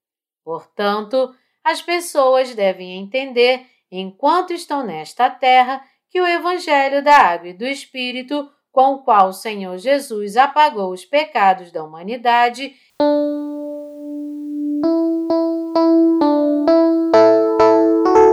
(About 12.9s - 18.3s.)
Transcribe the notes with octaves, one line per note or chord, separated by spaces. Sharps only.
D4
E4
E4
E4
D4
E4
E4 A4
E4 A4
F#4
A4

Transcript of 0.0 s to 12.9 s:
Portanto, as pessoas devem entender, enquanto estão nesta terra, que o Evangelho da Água e do Espírito, com o qual o Senhor Jesus apagou os pecados da humanidade,